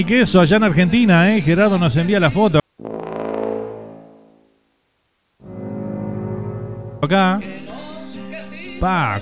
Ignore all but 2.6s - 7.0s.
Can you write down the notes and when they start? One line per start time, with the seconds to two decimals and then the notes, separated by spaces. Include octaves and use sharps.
2.80 A1
5.41 G#1 A#2 F#3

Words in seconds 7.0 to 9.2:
acá. Pa,